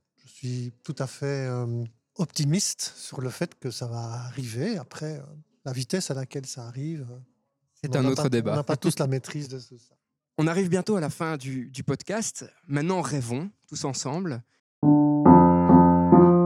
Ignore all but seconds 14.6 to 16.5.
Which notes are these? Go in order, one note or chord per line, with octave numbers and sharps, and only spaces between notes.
D3
F2
F2
F3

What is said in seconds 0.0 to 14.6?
je suis tout à fait euh, optimiste sur le fait que ça va arriver. Après, euh, la vitesse à laquelle ça arrive, euh, C'est un autre pas- débat. On n'a pas tous la maîtrise de ça. On arrive bientôt à la fin du, du podcast. Maintenant, rêvons tous ensemble.